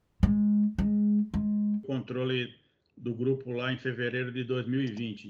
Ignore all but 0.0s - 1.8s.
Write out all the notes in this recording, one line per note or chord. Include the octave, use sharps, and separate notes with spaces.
G#3
G#3
G#3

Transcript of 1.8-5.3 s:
controle do grupo lá em fevereiro de 2020.